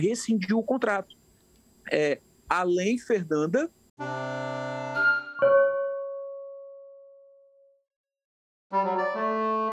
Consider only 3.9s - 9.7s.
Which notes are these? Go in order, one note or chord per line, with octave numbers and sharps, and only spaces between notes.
C3 D4
F6
C#5 C#6
G3
F#3
D5
A3